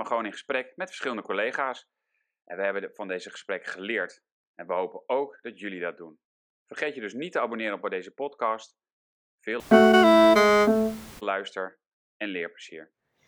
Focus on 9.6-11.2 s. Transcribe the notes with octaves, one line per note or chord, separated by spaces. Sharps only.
A3 F#4
F#4
E4
G#3
A3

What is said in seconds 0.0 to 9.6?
we gewoon in gesprek met verschillende collega's. En we hebben van deze gesprekken geleerd. En we hopen ook dat jullie dat doen. Vergeet je dus niet te abonneren op deze podcast. Veel